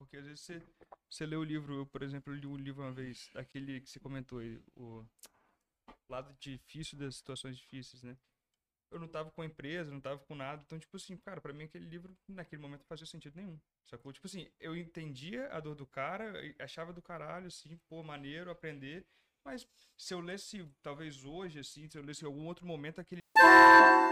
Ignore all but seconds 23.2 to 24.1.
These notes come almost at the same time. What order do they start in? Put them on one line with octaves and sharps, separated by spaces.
A5 C5 E4 F#4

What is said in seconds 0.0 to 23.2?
Porque às vezes você, você lê o livro, eu, por exemplo, li um livro uma vez, daquele que você comentou aí, o lado difícil das situações difíceis, né? Eu não tava com a empresa, não tava com nada, então, tipo assim, cara, pra mim aquele livro, naquele momento, não fazia sentido nenhum, sacou? Tipo assim, eu entendia a dor do cara, achava do caralho, assim, pô, maneiro aprender, Mas se eu lesse, talvez hoje, assim, se eu lesse em algum outro momento, aquele